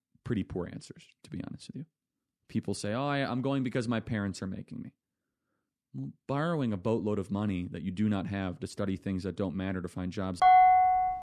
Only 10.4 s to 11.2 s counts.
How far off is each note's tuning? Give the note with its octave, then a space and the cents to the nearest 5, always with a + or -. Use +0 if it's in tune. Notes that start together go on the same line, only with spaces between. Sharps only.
F#5 +0 C#6 +0